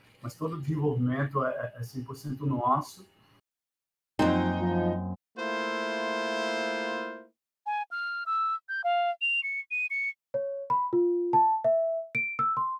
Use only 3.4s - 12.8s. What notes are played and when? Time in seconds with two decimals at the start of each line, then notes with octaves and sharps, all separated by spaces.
4.19 F#2 F3 A#3 C4 D#4
4.60 F3
5.37 A3 A#3 E4 F4 C5
7.66 G#5
7.91 F6
8.26 E6
8.69 G6
8.84 F5
9.21 F7
9.43 C#7
9.71 D#7
9.90 C#7
10.34 C#5
10.70 B5
10.93 F4
11.33 A5
11.64 E5
12.15 D7
12.39 E6
12.57 C6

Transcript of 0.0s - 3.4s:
Mas todo o desenvolvimento é, é 100% nosso